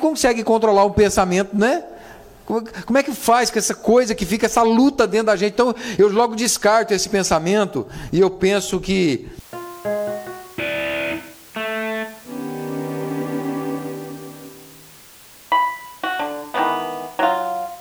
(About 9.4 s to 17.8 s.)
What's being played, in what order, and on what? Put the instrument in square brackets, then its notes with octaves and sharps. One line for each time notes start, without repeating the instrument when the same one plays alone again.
[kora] F4
G#3
F#4
F#4
[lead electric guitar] E4 D5
[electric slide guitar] A3
[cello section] D#3 B3 C#4 D4 G4
[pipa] B5
F#4
D3
D#3 E3 G#3 B3
F#3 F4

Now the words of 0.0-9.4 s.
consegue controlar o pensamento, né? Como é que faz com essa coisa que fica, essa luta dentro da gente? Então eu logo descarto esse pensamento e eu penso que